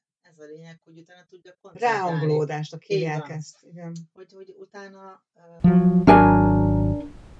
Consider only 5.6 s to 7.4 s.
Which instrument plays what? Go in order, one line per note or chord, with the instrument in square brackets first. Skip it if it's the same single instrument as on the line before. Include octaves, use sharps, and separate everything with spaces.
[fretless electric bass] F3 F#3
[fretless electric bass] G#1 F#3 [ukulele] D4 A#4 G#5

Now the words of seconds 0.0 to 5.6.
ez a lényeg, hogy utána tudjak koncentrálni. Ráhangolódásnak hívják ezt. Igen. Hogy, hogy utána uh,